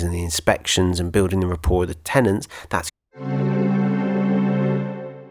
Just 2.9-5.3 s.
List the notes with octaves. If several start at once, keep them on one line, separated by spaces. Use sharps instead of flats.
C#3 G3 C4 F#4 A4 C5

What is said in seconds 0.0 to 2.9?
and the inspections and building the rapport with the tenants, that's